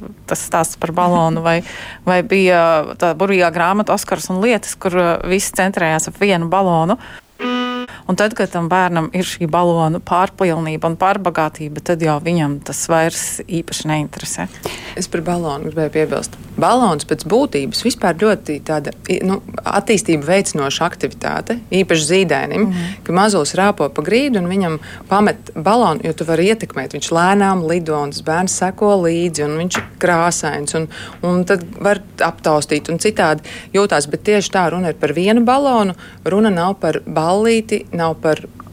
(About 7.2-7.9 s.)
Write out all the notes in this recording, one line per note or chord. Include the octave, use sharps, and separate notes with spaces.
B3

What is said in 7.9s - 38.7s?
Un tad, kad tam bērnam ir šī balonu pārpilnība un pārbagātība, tad jau viņam tas vairs īpaši neinteresē. Es par balonu gribēju piebilst balons pēc būtības vispār ļoti tāda nu, attīstību veicinoša aktivitāte, īpaši zīdainim, mm. ka mazulis rāpo pa grīdu un viņam pamet balonu, jo tu vari ietekmēt. Viņš lēnām lido un tas bērns seko līdzi un viņš ir krāsains un, un tad var aptaustīt un citādi jūtās. Bet tieši tā runa ir par vienu balonu, runa nav par ballīti, nav par